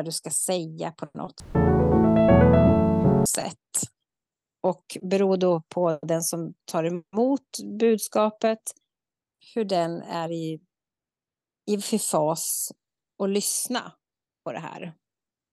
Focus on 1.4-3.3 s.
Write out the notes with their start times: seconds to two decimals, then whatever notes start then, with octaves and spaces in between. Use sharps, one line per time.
1.55 E2 C#3 A3 A4
1.67 F#4
1.79 B4
1.92 A2 E3 A3 F#4
2.04 E5
2.16 E5
2.28 E2 B2 F#3 A3 C#5
2.41 B4
2.53 E5
2.65 F#2 E3 A3
3.04 C#3 F#3 A3